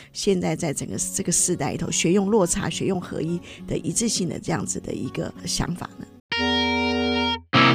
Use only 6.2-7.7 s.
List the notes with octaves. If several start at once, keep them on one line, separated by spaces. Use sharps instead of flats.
E2 A#4
C3 G3 A#3 C#4 E4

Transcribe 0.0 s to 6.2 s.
现在在整个这个世代里头，学用落差、学用合一的一致性的这样子的一个想法呢？